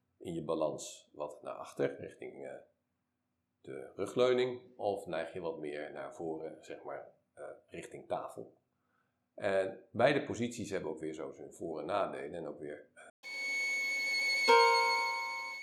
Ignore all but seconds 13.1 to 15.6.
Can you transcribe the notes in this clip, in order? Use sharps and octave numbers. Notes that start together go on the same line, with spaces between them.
C#7
A#4 C5